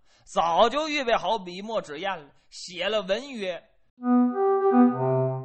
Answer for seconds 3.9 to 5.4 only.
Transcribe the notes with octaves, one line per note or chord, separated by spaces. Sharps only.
B3
G4
G4
B3
C3